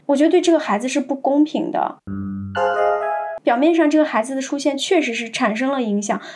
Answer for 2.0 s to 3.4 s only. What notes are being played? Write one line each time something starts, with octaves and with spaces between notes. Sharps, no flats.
G2
G#4 C5 F5 A5 F6 F#6
G#4 D#5 F5
E5 G#5